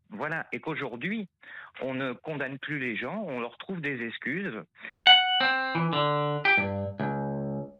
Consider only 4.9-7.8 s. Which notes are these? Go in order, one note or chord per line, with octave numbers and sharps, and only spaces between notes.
F#5
C4
E3
D3
G4
G2
C#2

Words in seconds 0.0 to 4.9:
Voilà. Et qu'aujourd'hui, on ne condamne plus les gens, on leur trouve des excuses.